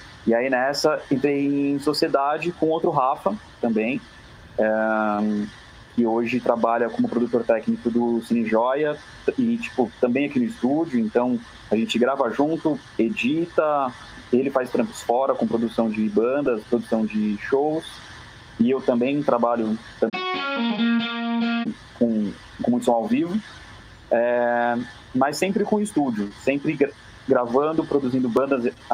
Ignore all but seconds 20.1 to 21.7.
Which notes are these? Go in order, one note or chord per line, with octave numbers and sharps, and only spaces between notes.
F#4
C#4
A#3
G#3
A#3
A#3
A#3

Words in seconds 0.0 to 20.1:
E aí nessa entrei em sociedade com outro Rafa também, é, que hoje trabalha como produtor técnico do Cine Joia e tipo também aqui no estúdio. Então a gente grava junto, edita, ele faz trampos fora com produção de bandas, produção de shows. E eu também trabalho